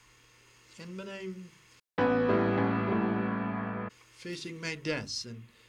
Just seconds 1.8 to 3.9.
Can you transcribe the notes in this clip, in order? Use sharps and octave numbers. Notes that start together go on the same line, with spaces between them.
A1 B3 B4
A2 G3
A1
A2 G3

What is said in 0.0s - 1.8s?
And when I'm